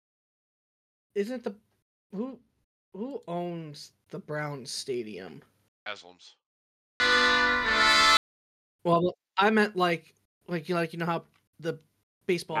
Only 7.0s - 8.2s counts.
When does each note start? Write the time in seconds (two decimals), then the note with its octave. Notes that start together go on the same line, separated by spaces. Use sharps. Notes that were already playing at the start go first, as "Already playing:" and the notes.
Already playing: B3 D4 F4 B4
7.64 A3 D4 F4 A4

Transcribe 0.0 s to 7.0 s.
isn't the who who owns the Brown stadium? Haslam's.